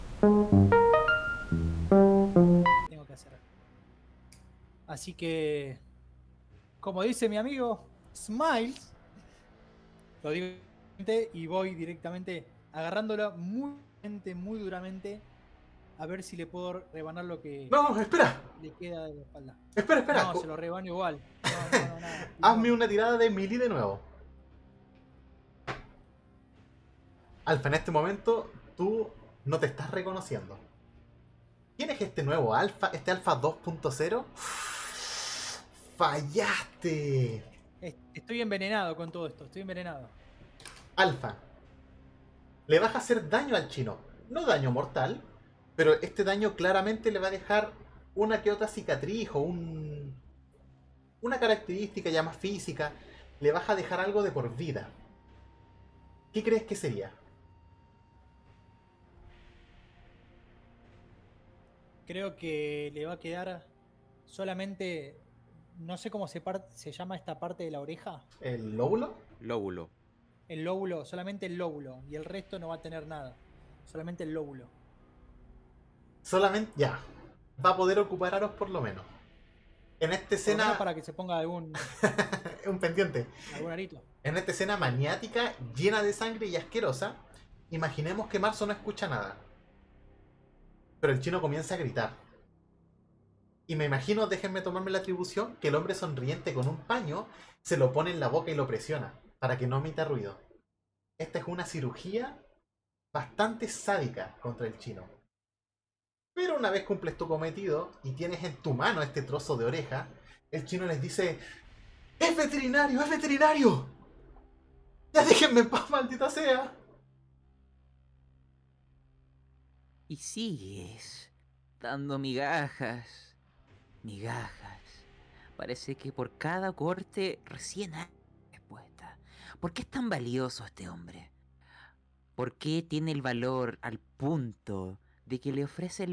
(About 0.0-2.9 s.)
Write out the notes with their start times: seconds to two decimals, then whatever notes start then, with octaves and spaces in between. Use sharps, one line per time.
0.23 G#3
0.52 G2
0.72 A#4
0.94 D#5
1.08 F6
1.52 E2
1.92 G3
2.36 F3
2.66 B5